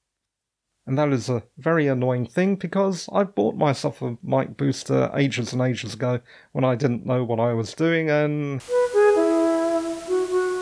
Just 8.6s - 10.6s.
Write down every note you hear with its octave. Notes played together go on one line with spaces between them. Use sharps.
B4
G#4
E4
F#4
F#4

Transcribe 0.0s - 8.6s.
And that is a very annoying thing because I bought myself a mic booster ages and ages ago when I didn't know what I was doing, and